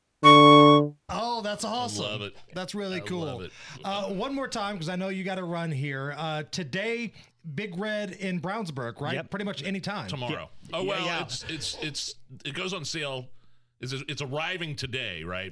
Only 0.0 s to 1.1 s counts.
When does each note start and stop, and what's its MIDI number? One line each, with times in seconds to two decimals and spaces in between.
0.24 0.84 50
0.24 0.77 85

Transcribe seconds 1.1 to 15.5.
Oh, that's awesome. love it. That's really I cool. love it. Uh, one more time, because I know you got to run here. Uh, today, Big Red in Brownsburg, right? Yep. Pretty much any time. tomorrow. Yeah. Oh well, Yeah, yeah. it's it's it's it goes on sale. It's, it's arriving today, right?